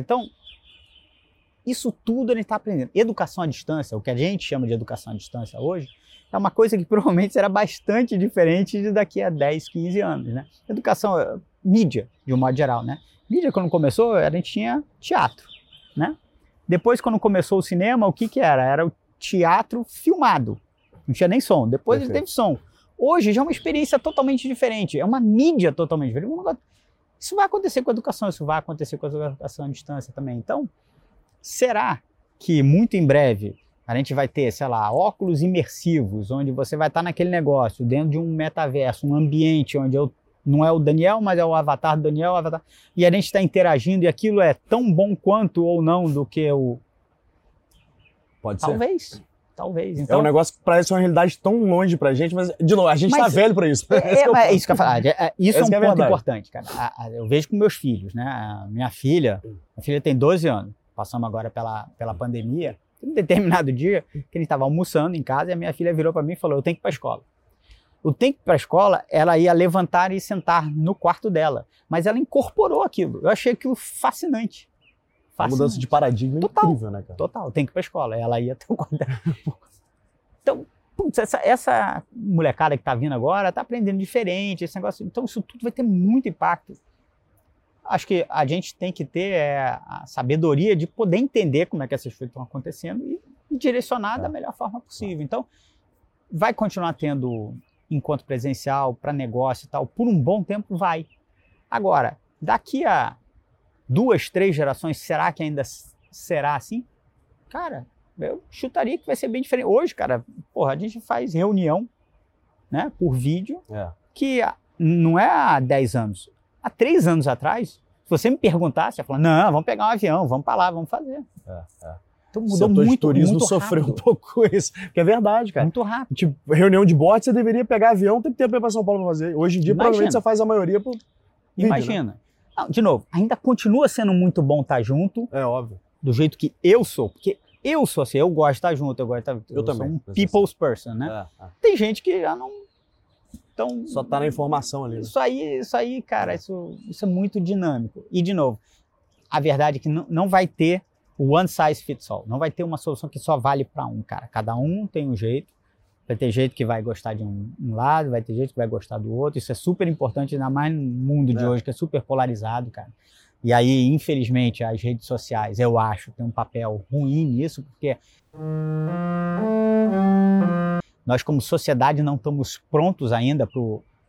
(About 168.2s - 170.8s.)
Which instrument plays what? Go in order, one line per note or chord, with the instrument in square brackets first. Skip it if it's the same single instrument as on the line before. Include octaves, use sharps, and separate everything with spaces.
[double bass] D#3
F3
A3
G3
F3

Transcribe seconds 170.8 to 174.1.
nós, como sociedade, não estamos prontos ainda pro,